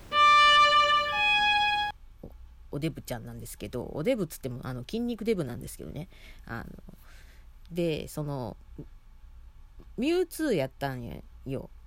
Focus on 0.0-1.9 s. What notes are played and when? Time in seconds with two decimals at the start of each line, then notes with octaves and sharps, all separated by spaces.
0.14 D5
1.11 G#5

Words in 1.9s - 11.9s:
おデブちゃんなんですけど、おデブっつっても、あの、筋肉デブなんですけどね。あの、で、その、ミュウツーやったんよ、